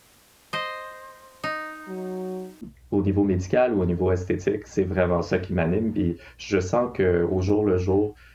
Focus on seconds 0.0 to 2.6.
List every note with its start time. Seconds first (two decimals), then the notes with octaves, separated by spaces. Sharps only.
0.53 C5 D#5
1.44 D#4
1.88 F#3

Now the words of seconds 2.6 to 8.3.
au niveau médical ou au niveau esthétique, c'est vraiment ça qui m'anime. Puis je sens qu'au jour le jour,